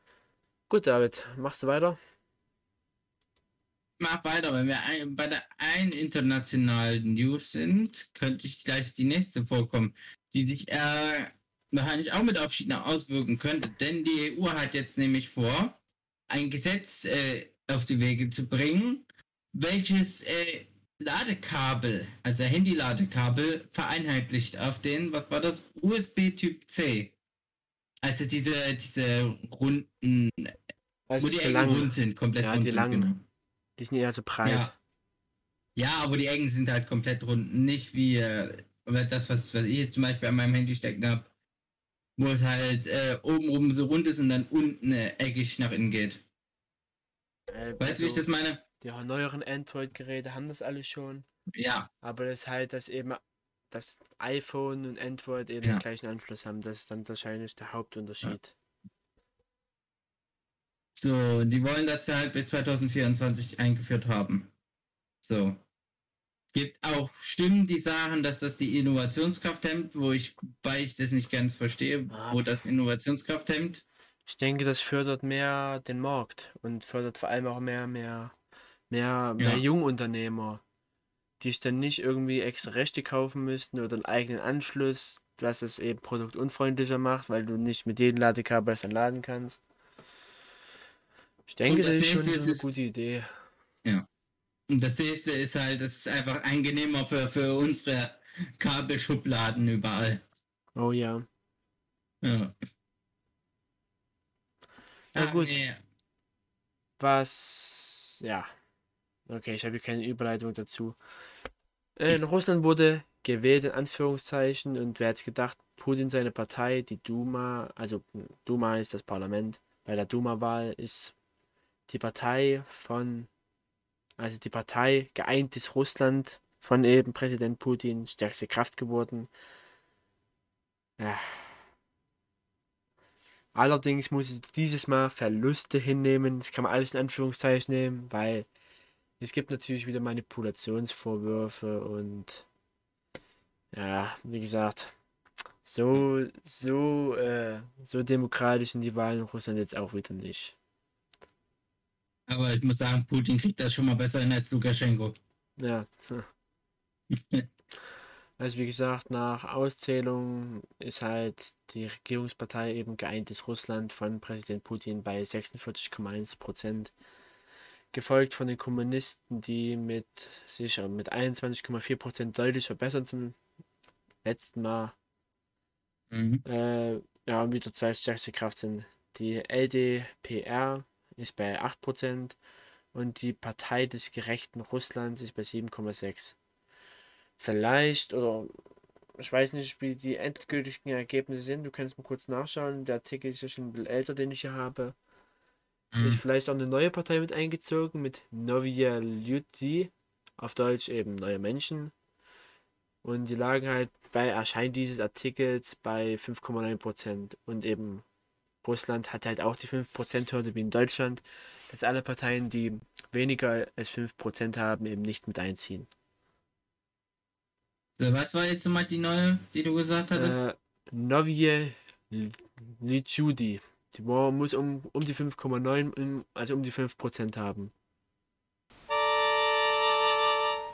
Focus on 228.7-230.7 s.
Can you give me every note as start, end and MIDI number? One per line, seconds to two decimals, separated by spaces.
228.91 230.71 69
228.91 230.71 74
228.91 230.71 82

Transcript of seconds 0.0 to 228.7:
Gut, David, machst du weiter? Mach weiter, wenn wir ein, bei der einen internationalen News sind, könnte ich gleich die nächste vorkommen, die sich äh, wahrscheinlich auch mit auf China auswirken könnte, denn die EU hat jetzt nämlich vor, ein Gesetz äh, auf die Wege zu bringen, welches äh, Ladekabel, also Handy-Ladekabel, vereinheitlicht auf den, was war das, USB-Typ C. Also diese, diese runden, Also wo die Ecken rund sind, komplett Ja, rund die sind, langen. genau. Die sind eher so breit. Ja. Ja, aber die Ecken sind halt komplett rund. Nicht wie äh, das, was, was ich jetzt zum Beispiel an meinem Handy stecken habe, wo es halt äh, oben rum so rund ist und dann unten äh, eckig nach innen geht. Äh, Weißt du, wie ich also, das meine? Die neueren Android-Geräte haben das alles schon. Ja. Aber das ist halt, dass eben das iPhone und Android eben Ja. den gleichen Anschluss haben. Das ist dann wahrscheinlich der Hauptunterschied. So, die wollen das halt bis 2024 eingeführt haben. So. Gibt auch Stimmen, die sagen, dass das die Innovationskraft hemmt, wo ich, weil ich das nicht ganz verstehe, Ah. wo das Innovationskraft hemmt. Ich denke, das fördert mehr den Markt und fördert vor allem auch mehr, mehr, mehr, mehr Ja. Jungunternehmer, die sich dann nicht irgendwie extra Rechte kaufen müssten oder einen eigenen Anschluss, was es eben produktunfreundlicher macht, weil du nicht mit jedem Ladekabel das dann laden kannst. Ich denke, das das ist schon eine ist- gute Idee. Und das nächste ist halt, das ist einfach angenehmer für, für unsere Kabelschubladen überall. Oh ja. Ja, Na Ah, gut. nee. Was, ja. Okay, ich habe hier keine Überleitung dazu. Äh, In Russland wurde gewählt, in Anführungszeichen, und wer hätte gedacht, Putin seine Partei, die Duma, also Duma ist das Parlament, bei der Duma-Wahl ist die Partei von, also die Partei Geeintes Russland von eben Präsident Putin stärkste Kraft geworden. Ja. Allerdings muss es dieses Mal Verluste hinnehmen. Das kann man alles in Anführungszeichen nehmen, weil es gibt natürlich wieder Manipulationsvorwürfe und ja, wie gesagt, so, so, äh, so demokratisch sind die Wahlen in Russland jetzt auch wieder nicht. Aber ich muss sagen, Putin kriegt das schon mal besser hin als Lukaschenko. Ja. Also wie gesagt, nach Auszählung ist halt die Regierungspartei eben geeintes Russland von Präsident Putin bei 46,1 Prozent. Gefolgt von den Kommunisten, die mit sich mit 21,4 Prozent deutlich verbessern zum letzten Mal. Mhm. Äh, ja, wieder zweitstärkste Kraft sind. Die LDPR ist bei 8 Prozent und die Partei des gerechten Russlands ist bei 7,6. vielleicht, oder ich weiß nicht, wie die endgültigen Ergebnisse sind. Du kannst mal kurz nachschauen. Der Artikel ist ja schon ein bisschen älter, den ich hier habe. Mhm. Ist vielleicht auch eine neue Partei mit eingezogen, mit Novia Ljudi, auf Deutsch eben neue Menschen. Und die lagen halt bei Erscheinen dieses Artikels bei 5,9%. Und eben Russland hat halt auch die 5%-Hürde wie in Deutschland, dass alle Parteien, die weniger als 5% haben, eben nicht mit einziehen. Was war jetzt nochmal die neue, die du gesagt hattest? Äh, Novie Lichudi. Die muss um, um die 5,9, um- also um die 5% haben.